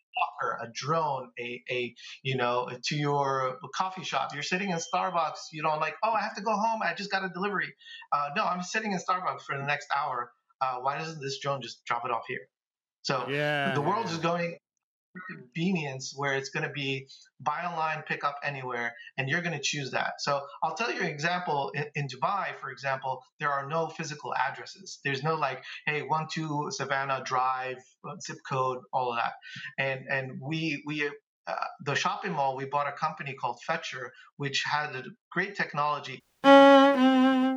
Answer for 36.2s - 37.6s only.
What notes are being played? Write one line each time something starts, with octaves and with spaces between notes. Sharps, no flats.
C#4
C4